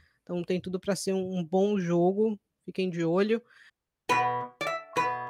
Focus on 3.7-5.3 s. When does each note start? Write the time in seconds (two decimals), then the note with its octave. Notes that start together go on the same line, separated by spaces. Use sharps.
4.09 B2 B3 B4
4.61 D5
4.67 E5
4.96 B2 B4
5.00 B3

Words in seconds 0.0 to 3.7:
Então tem tudo para ser um, bom jogo, fiquem de olho.